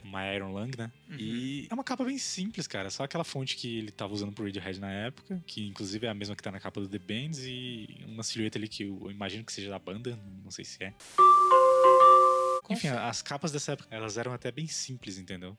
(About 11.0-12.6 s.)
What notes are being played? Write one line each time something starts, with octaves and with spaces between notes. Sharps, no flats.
F#4 D6
C5 C6
F#4 C6
D6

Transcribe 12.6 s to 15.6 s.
Enfim, as capas dessa época, elas eram até bem simples, entendeu?